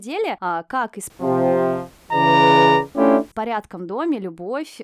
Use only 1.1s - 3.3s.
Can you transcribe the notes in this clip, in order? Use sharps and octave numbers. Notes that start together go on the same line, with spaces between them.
C3 F3
C#3 E3 G#4 B4 D5 A#5
A3 C#4 D4 E4 F4 G4